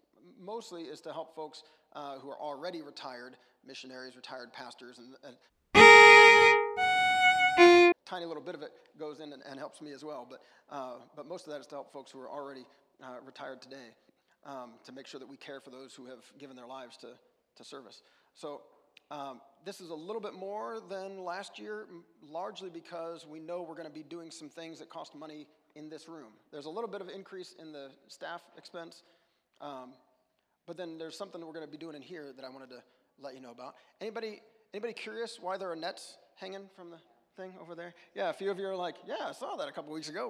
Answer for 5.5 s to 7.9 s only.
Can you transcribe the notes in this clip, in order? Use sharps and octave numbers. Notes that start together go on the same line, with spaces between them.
G#4 A#4
F#5
F4